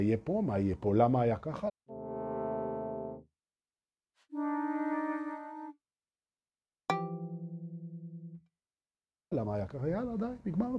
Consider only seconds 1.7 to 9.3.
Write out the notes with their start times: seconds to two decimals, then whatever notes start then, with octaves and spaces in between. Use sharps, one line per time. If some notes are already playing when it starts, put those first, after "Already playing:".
1.89 D#2 C3 A3
4.31 D4 D#4
6.90 E3 F3 G4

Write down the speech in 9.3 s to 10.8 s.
למה היה ככה? יאללה, די, נגמר,